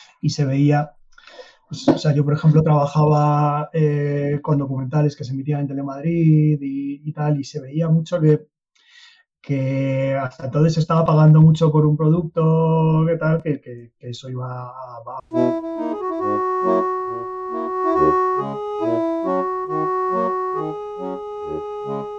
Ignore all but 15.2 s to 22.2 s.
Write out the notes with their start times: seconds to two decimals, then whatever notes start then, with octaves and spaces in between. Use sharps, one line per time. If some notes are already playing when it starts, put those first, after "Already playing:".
15.33 B2 E4
15.62 E4
15.77 A#3 D#4
15.91 G#4
16.00 F#4
16.10 E4
16.20 G#2 F#4
16.63 F#3 A#3 E4
17.07 A#2
17.51 A#3 E4
17.85 E4
17.94 D#2 F#4
18.37 C#3 G#3 G#4
18.81 A#2 E4
19.25 F#3 C#4 F#4
19.68 D#3 F#4
20.11 F#3 A#3
20.55 D#3 G#4
20.99 F#3 C#4
21.42 D#2
21.85 C#3 G#3